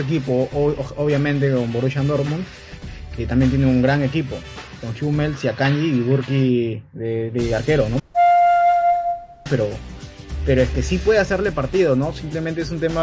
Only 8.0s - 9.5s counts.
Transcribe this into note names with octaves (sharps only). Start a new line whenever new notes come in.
F5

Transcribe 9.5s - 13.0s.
Pero pero es que sí puede hacerle partido, ¿no? Simplemente es un tema